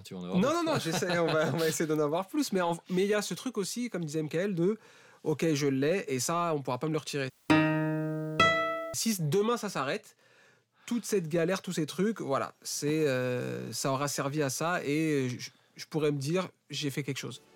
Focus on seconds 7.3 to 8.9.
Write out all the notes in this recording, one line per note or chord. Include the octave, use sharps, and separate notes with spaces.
D#3
E5